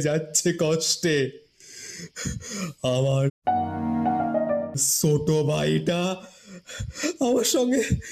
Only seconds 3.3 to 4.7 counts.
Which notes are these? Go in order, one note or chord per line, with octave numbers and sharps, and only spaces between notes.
F#2 D#3 A#3 F#5
F#5
F5
D#5
D5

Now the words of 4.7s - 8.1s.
ছোট ভাইটা আমার সঙ্গে